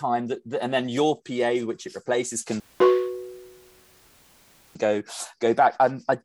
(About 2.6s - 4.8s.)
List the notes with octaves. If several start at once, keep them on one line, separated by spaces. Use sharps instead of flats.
F#4 B4 C#6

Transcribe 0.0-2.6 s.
time that, that, and then your PA, which it replaces, can